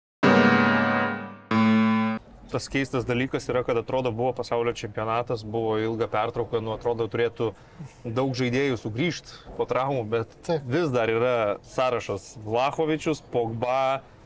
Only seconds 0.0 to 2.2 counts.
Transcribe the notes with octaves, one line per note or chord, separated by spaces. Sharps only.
G#2 C#3 G3 A#3 B3
A2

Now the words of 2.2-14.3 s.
tas keistas dalykas yra, kad atrodo buvo pasaulio čempionatas, buvo ilga pertrauka, nu atrodo turėtų daug žaidėjų sugrįžti po traumų, bet Taip. vis dar yra sąrašas Vlahovičius, Pogba,